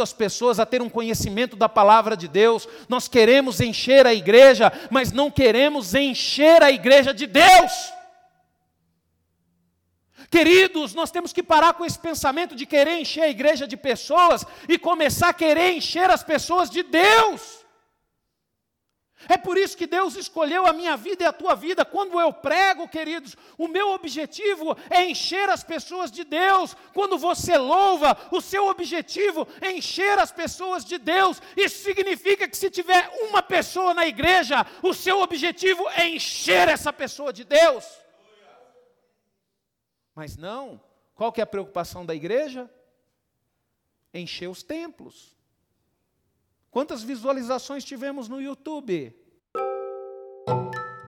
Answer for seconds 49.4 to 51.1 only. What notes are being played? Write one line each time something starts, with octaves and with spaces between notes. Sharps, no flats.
G4 A#4 C5 G5
G#2 B2 F#3 B4 A5
E6 A6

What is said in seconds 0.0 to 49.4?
as pessoas a ter um conhecimento da palavra de Deus. Nós queremos encher a igreja, mas não queremos encher a igreja de Deus. Queridos, nós temos que parar com esse pensamento de querer encher a igreja de pessoas e começar a querer encher as pessoas de Deus. É por isso que Deus escolheu a minha vida e a tua vida. Quando eu prego, queridos, o meu objetivo é encher as pessoas de Deus. Quando você louva, o seu objetivo é encher as pessoas de Deus. Isso significa que se tiver uma pessoa na igreja, o seu objetivo é encher essa pessoa de Deus. Mas não, qual que é a preocupação da igreja? Encher os templos. Quantas visualizações tivemos no YouTube?